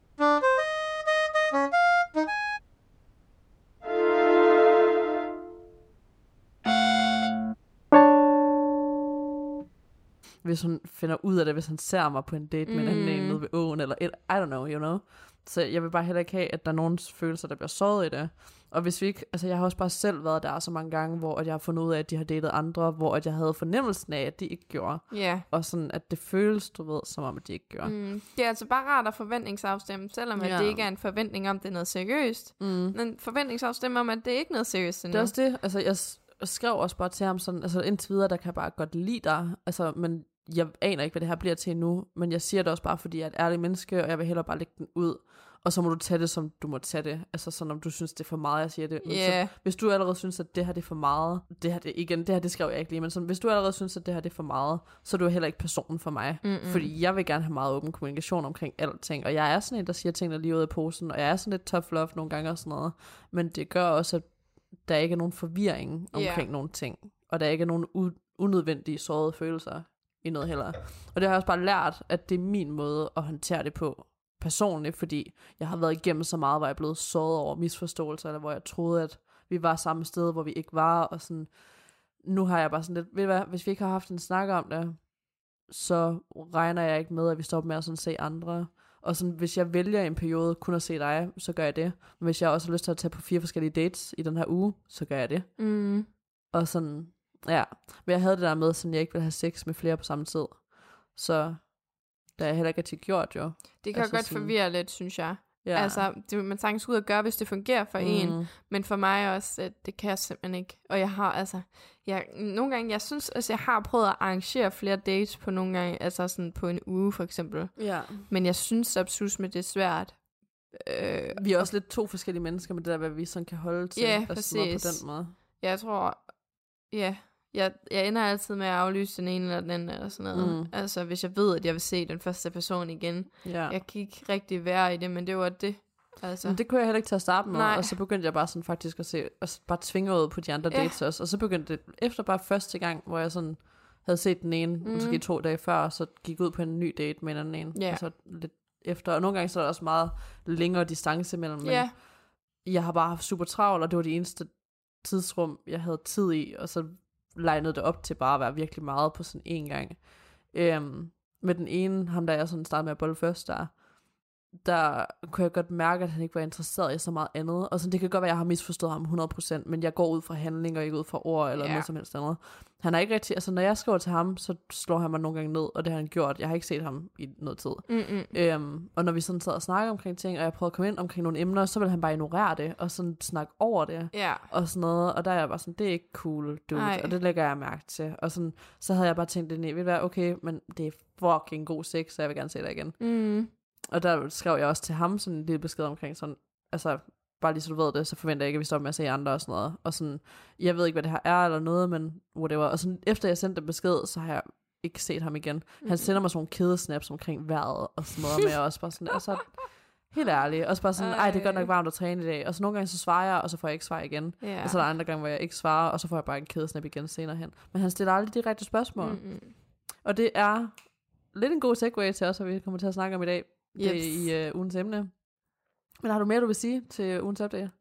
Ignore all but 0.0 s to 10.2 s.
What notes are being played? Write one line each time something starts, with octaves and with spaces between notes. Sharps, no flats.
D4
C5
D#5
D#5
D#5
C#4
F5
D#4
G#5
D#4 F4 A4 E5 F5
A2 F5 F#5
D4 C#5 A5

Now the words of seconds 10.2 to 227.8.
hvis hun finder ud af det, hvis han ser mig på en date med en anden Mm. en nede ved åen, eller et, I don't know, you know. Så jeg vil bare heller ikke have, at der er nogens følelser, der bliver såret i det. Og hvis vi ikke, altså jeg har også bare selv været der så mange gange, hvor at jeg har fundet ud af, at de har datet andre, hvor at jeg havde fornemmelsen af, at de ikke gjorde. Ja, Og sådan, at det føles, du ved, som om, at de ikke gjorde. mm. det er altså bare rart at forventningsafstemme, selvom Ja. at det ikke er en forventning om, det er noget seriøst. Mm. Men forventningsafstemme om, at det er ikke noget seriøst endnu. Det er også det, altså jeg skrev også bare til ham sådan, altså indtil videre, der kan jeg bare godt lide dig, altså, men jeg aner ikke, hvad det her bliver til nu, men jeg siger det også bare, fordi jeg er et ærligt menneske, og jeg vil hellere bare lægge den ud, og så må du tage det, som du må tage det, altså sådan, om du synes, det er for meget, jeg siger det. Men Ja. Så, hvis du allerede synes, at det her det er for meget, det her det, igen, det her det skrev jeg ikke lige, men sådan, hvis du allerede synes, at det her det er for meget, så er du heller ikke personen for mig, Mm-mm. fordi jeg vil gerne have meget åben kommunikation omkring alting, og jeg er sådan en, der siger tingene lige ud af posen, og jeg er sådan lidt tough love nogle gange og sådan noget, men det gør også, at der ikke er nogen forvirring omkring Ja. nogle ting, og der ikke er nogen u- unødvendige sårede følelser i noget heller. Og det har jeg også bare lært, at det er min måde at håndtere det på personligt, fordi jeg har været igennem så meget, hvor jeg er blevet såret over misforståelser, eller hvor jeg troede, at vi var samme sted, hvor vi ikke var, og sådan, nu har jeg bare sådan lidt, ved hvad, hvis vi ikke har haft en snak om det, så regner jeg ikke med, at vi stopper med at sådan se andre. Og sådan, hvis jeg vælger en periode kun at se dig, så gør jeg det. Men hvis jeg også har lyst til at tage på fire forskellige dates i den her uge, så gør jeg det. Mm. Og sådan, ja. Men jeg havde det der med, at jeg ikke ville have sex med flere på samme tid. Så det har jeg heller ikke rigtig gjort, jo. Det kan Altså godt sådan- forvirre lidt, synes jeg. Ja. Altså, det vil man sagtens ud og gøre, hvis det fungerer for mm. en. Men for mig også, at det kan jeg simpelthen ikke. Og jeg har altså, jeg, nogle gange, jeg synes, altså jeg har prøvet at arrangere flere dates på nogle gange, altså sådan på en uge for eksempel. Ja. Men jeg synes absolut, med det er svært. Øh, Vi er også lidt to forskellige mennesker med det der, hvad vi sådan kan holde til. Ja, og sådan præcis. På den måde. jeg tror, ja, jeg, jeg ender altid med at aflyse den ene eller den anden eller sådan noget. Mm. Altså, hvis jeg ved, at jeg vil se den første person igen. Ja. Jeg kan ikke rigtig være i det, men det var det. Altså, Men det kunne jeg heller ikke til at starte med, Nej. og så begyndte jeg bare sådan faktisk at se, og bare tvinge ud på de andre Ja. dates også, og så begyndte det, efter bare første gang, hvor jeg sådan havde set den ene, mm. Måske to dage før, og så gik ud på en ny date med en anden en, Ja. og så lidt efter, og nogle gange så er der også meget længere distance imellem, men ja, jeg har bare haft super travlt, og det var det eneste tidsrum, jeg havde tid i, og så legnet det op til bare at være virkelig meget på sådan en gang. Øhm, med den ene, ham der jeg sådan startede med at bolle først der, der kunne jeg godt mærke, at han ikke var interesseret i så meget andet. Og sådan, det kan godt være, at jeg har misforstået ham 100%, men jeg går ud fra handling og ikke ud fra ord eller Ja. noget som helst andet. Han er ikke rigtig, altså når jeg skriver til ham, så slår han mig nogle gange ned, og det har han gjort. Jeg har ikke set ham i noget tid. Mm-mm. Øhm, og når vi sådan sad og snakkede omkring ting, og jeg prøvede at komme ind omkring nogle emner, så ville han bare ignorere det, og sådan snakke over det Ja. og sådan noget, og der er jeg bare sådan, det er ikke cool, dude, Ej. og det lægger jeg mærke til. Og sådan, så havde jeg bare tænkt, det vil være okay, men det er fucking god sex, så jeg vil gerne se dig igen. Mm. Og der skrev jeg også til ham sådan en lille besked omkring sådan, altså bare lige så du ved det, så forventer jeg ikke, at vi stopper med at se andre og sådan noget. Og sådan, jeg ved ikke, hvad det her er eller noget, men whatever. Og sådan, efter jeg sendte den besked, så har jeg ikke set ham igen. Han sender mig sådan nogle kedesnaps omkring vejret og sådan noget, er også bare sådan, altså, helt ærligt. Også bare sådan, ej, det er godt nok varmt at træne i dag. Og så nogle gange så svarer jeg, og så får jeg ikke svar igen. Ja. Og så er der andre gange, hvor jeg ikke svarer, og så får jeg bare en kædesnap igen senere hen. Men han stiller aldrig direkte spørgsmål. Mm. Og det er lidt en god segue til os, hvad vi kommer til at snakke om i dag. Det er Yes. i uh, ugens emne. Men har du mere, du vil sige til ugens update?